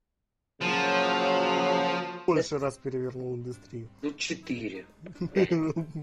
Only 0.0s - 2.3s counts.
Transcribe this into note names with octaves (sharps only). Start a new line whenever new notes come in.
A#2 C#3 F3 F#3